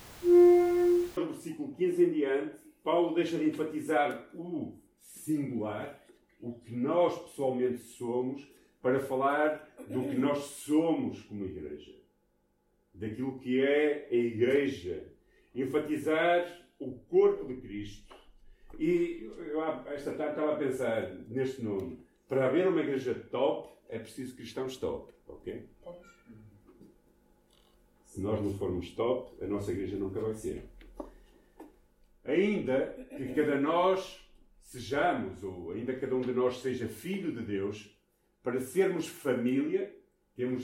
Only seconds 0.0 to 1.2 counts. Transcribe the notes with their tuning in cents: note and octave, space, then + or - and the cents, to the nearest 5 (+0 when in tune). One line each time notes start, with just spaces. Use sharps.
F4 +15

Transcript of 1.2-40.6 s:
do versículo 15 em diante, Paulo deixa de enfatizar o singular, o que nós pessoalmente somos, para falar do que nós somos como igreja. Daquilo que é a igreja. Enfatizar o corpo de Cristo. E eu, esta tarde estava a pensar neste nome. Para haver uma igreja top, é preciso cristãos top, ok? Se nós não formos top, a nossa igreja nunca vai ser. Ainda que cada nós sejamos, ou ainda cada um de nós seja filho de Deus, para sermos família, temos